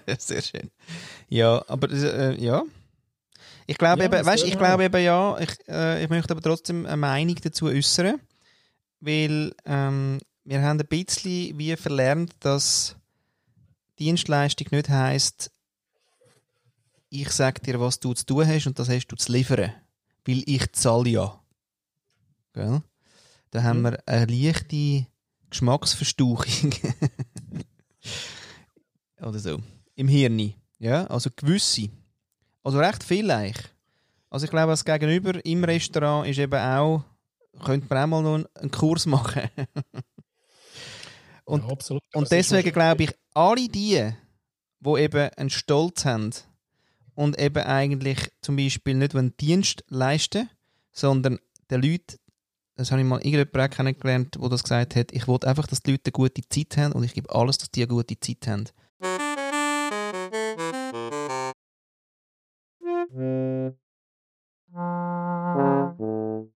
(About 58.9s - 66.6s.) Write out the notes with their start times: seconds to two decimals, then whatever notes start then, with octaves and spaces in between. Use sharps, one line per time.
59.03 F#3
59.18 D4
59.36 C#4
59.52 D4
59.91 G#3
60.13 F#3
60.32 A3
60.57 E3
60.72 C4
60.93 A#2
61.11 D3
61.28 C3
62.83 F4
63.12 C3
64.70 F3
65.55 C#3
66.00 A2